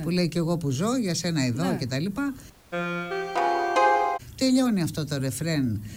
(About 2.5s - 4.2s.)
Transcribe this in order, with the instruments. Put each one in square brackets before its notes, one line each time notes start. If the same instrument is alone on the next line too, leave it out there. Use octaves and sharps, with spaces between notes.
[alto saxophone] F3
G4
[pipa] C#3 B3 [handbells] F4 F5 F#5
[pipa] G#4 C5
[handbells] F5 G5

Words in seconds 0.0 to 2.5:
Που λέει και εγώ που ζω, για σένα εδώ ναι. και τα λοιπά.